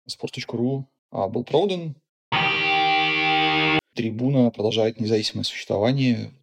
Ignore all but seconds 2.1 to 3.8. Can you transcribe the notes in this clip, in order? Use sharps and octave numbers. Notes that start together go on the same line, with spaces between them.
D#3 G4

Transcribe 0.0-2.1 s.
Sports.ru был продан.